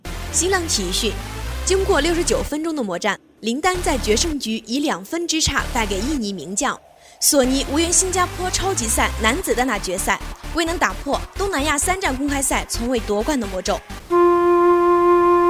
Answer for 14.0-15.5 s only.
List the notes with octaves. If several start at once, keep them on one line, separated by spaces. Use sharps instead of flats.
F4